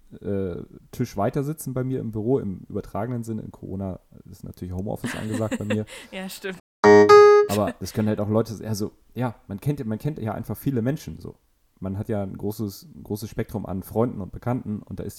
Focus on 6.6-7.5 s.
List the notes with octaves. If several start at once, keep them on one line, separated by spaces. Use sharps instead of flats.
G#2
G#4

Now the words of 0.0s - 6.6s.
äh, Tisch weiter sitzen bei mir im Büro, im übertragenen Sinne. In Corona ist natürlich Homeoffice angesagt bei mir. ja, stimmt.